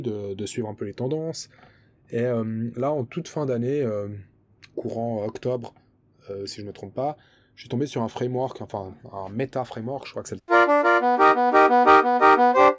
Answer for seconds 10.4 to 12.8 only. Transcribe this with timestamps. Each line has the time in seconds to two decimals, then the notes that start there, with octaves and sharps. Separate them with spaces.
10.50 F4 A#4 D5
10.67 D4
10.84 F4 A#4 D5
11.01 B3
11.19 D#4 G4 A#4 D#5
11.36 B3
11.52 D#4 G4 A#4 D#5
11.69 B3
11.86 D#4 G4 A#4 D#5
12.03 B3
12.20 D#4 G4 A#4 D#5
12.37 B3
12.54 D4 G4 C5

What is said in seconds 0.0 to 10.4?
de, suivre un peu les tendances. Et là, en toute fin d'année, courant octobre, euh, si je me trompe pas, je suis tombé sur un framework, enfin un meta framework, je crois que c'est le